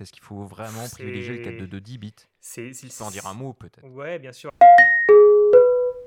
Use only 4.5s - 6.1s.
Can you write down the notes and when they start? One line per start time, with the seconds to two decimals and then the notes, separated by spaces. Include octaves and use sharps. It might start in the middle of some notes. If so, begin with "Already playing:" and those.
4.61 F5
4.78 A#6
5.09 G#4
5.53 B4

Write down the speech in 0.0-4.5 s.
Est-ce qu'il faut vraiment privilégier le 4.2.2 10 bits? c'est, Tu peux en dire un mot peut-être Ouais, bien sûr.